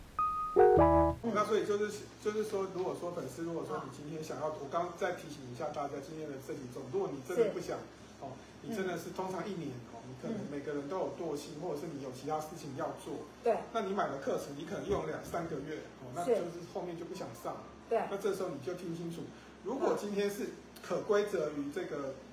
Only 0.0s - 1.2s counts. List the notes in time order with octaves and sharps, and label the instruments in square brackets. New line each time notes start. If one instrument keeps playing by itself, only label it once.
[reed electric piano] D#6
F#4 G#4 A#4 F#5
D#2 E4 D5 E5 G#5 B5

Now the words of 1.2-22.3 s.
那所以就是就是说，如果说粉丝，如果说你今天想要，我刚再提醒一下大家今天的这几种，如果你真的不想，哦，你真的是通常一年哦，你可能每个人都有惰性，或者是你有其他事情要做，对，那你买了课程，你可能用两三个月，哦，那就是后面就不想上了，对，那这时候你就听清楚，如果今天是可归责于这个。